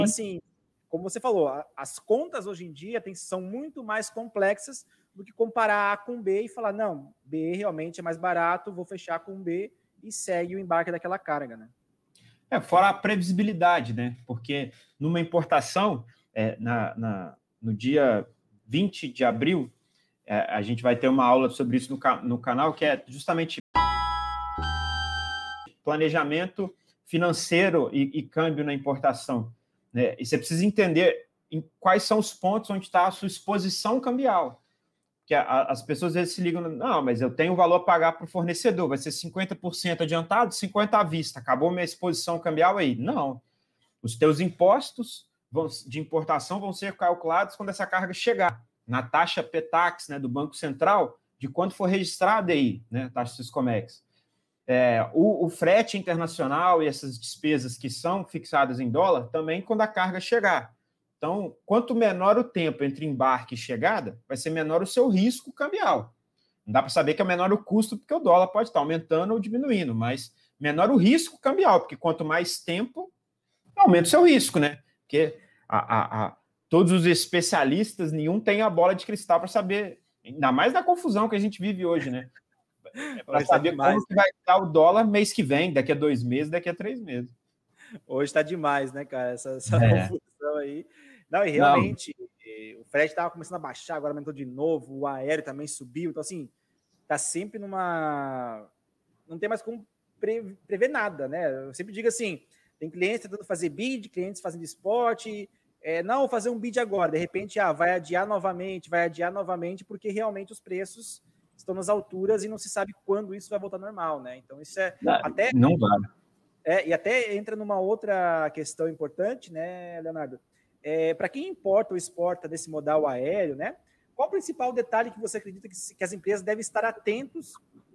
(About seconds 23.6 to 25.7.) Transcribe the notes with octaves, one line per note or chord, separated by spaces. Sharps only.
B1 G#5 B5 E6 G#6
D#2 G5 G6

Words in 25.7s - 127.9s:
planejamento financeiro e, e câmbio na importação. Né? E você precisa entender em quais são os pontos onde está a sua exposição cambial que as pessoas às vezes se ligam, não, mas eu tenho valor a pagar para o fornecedor, vai ser 50% adiantado, 50% à vista, acabou minha exposição cambial aí. Não. Os teus impostos vão, de importação vão ser calculados quando essa carga chegar, na taxa PETAX né, do Banco Central, de quanto for registrado aí, né, taxa Siscomex. É, o, o frete internacional e essas despesas que são fixadas em dólar, também quando a carga chegar. Então, quanto menor o tempo entre embarque e chegada, vai ser menor o seu risco cambial. Não dá para saber que é menor o custo, porque o dólar pode estar aumentando ou diminuindo, mas menor o risco cambial, porque quanto mais tempo, aumenta o seu risco, né? Porque a, a, a, todos os especialistas, nenhum tem a bola de cristal para saber, ainda mais na confusão que a gente vive hoje, né? É para saber demais, como que vai estar o dólar mês que vem, daqui a dois meses, daqui a três meses. Hoje está demais, né, cara? Essa, essa é. confusão aí. Não, e realmente, não. Eh, o frete estava começando a baixar, agora aumentou de novo, o aéreo também subiu. Então, assim, tá sempre numa. Não tem mais como prever nada, né? Eu sempre digo assim: tem clientes tentando fazer bid, clientes fazendo esporte, é, não, vou fazer um bid agora, de repente, ah, vai adiar novamente, vai adiar novamente, porque realmente os preços estão nas alturas e não se sabe quando isso vai voltar normal, né? Então, isso é não, até. Não vale. É, e até entra numa outra questão importante, né, Leonardo? É, Para quem importa ou exporta desse modal aéreo, né? Qual o principal detalhe que você acredita que, que as empresas devem estar atentos